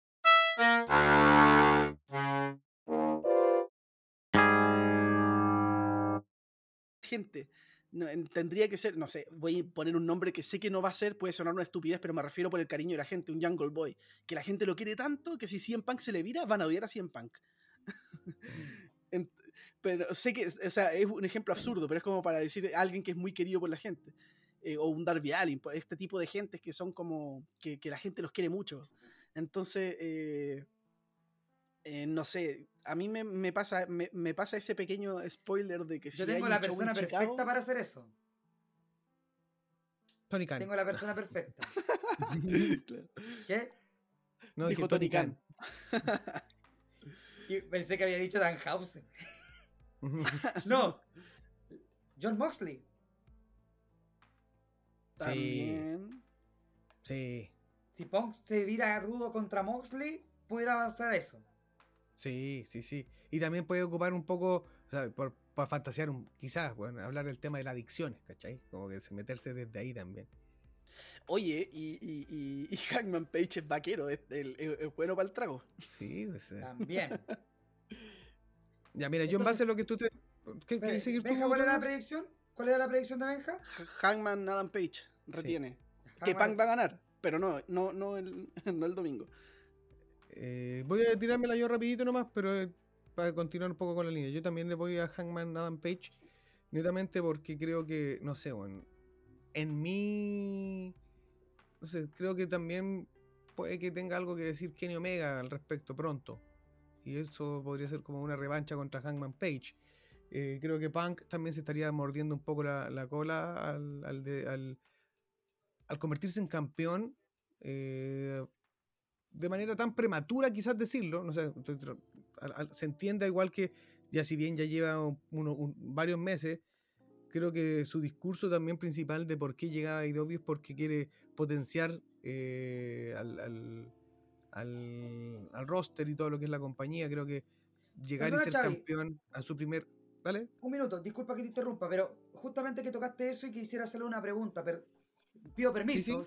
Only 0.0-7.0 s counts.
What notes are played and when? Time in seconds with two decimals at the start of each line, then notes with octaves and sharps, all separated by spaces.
0.25 E5
0.58 A#3
0.90 D2
2.11 C#3
2.88 D#2
3.25 F4 G4 B4 C5 D5
4.35 G#2 G3 G#4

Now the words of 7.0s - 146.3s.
gente. No, en- tendría que ser, no sé, voy a poner un nombre que sé que no va a ser, puede sonar una estupidez, pero me refiero por el cariño de la gente, un Jungle Boy, que la gente lo quiere tanto que si CM Punk se le vira, van a odiar a CM Punk. En- pero sé que, o sea, es un ejemplo absurdo, pero es como para decir a alguien que es muy querido por la gente. Eh, o un Darby Allin, pues, este tipo de gentes que son como, que, que la gente los quiere mucho. Entonces, eh, eh, no sé, a mí me, me pasa, me, me pasa ese pequeño spoiler de que si Yo tengo la persona Chicago- perfecta para hacer eso. Tony Khan. Tengo la persona perfecta. Claro. ¿Qué? No, Dijo Tony Khan. Y pensé que había dicho Danhausen. No. John Moxley. Sí, También. sí, Si Punk se vira rudo contra Moxley, pudiera pasar eso. Sí, sí, sí. Y también puede ocupar un poco, o sea, por, para fantasear, un, quizás, bueno, hablar del tema de las adicciones, ¿cachai? Como que se- meterse desde ahí también. Oye, y, y, y, y Hangman Page es vaquero, es, el- es- es bueno para el trago. Sí. También. Ya, mira, yo en base a lo que tú te... ¿Qué Ve- quieres seguir tú, Benja, ¿cuál era la predicción? ¿Cuál era la predicción de Benja? Hangman Adam Page retiene. Que Punk va a ganar, pero no, no, no, el, no el domingo. Eh, voy a tirármela yo rapidito nomás, pero eh, para continuar un poco con la línea. Yo también le voy a Hangman Adam Page, netamente porque creo que, no sé, bueno, en mi... No sé, creo que también puede que tenga algo que decir Kenny Omega al respecto pronto. Y eso podría ser como una revancha contra Hangman Page. Eh, creo que Punk también se estaría mordiendo un poco la, la cola al, de- al convertirse en campeón. eh, de manera tan prematura, quizás decirlo, no sé, se entienda igual que ya si bien ya lleva un- uno- un- varios meses, creo que su discurso también principal de por qué llegaba a IW es porque quiere potenciar eh, al, al, al- al roster y todo lo que es la compañía, creo que llegar Perdona, y ser campeón a su primer... ¿Vale? Un minuto, disculpa que te interrumpa, pero justamente que tocaste eso y quisiera hacerle una pregunta, pero pido permiso, Sí, sí.